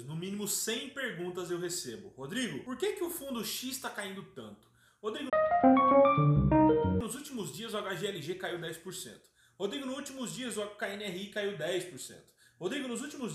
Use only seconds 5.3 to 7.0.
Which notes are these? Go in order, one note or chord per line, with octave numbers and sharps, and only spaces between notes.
D#5
F5
C4
C#6
C#4
D6
D3
C2
D#4
A#4
F#2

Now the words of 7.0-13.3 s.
nos últimos dias o HGLG caiu 10%. Rodrigo, nos últimos dias o KNRI caiu 10%. Rodrigo, nos últimos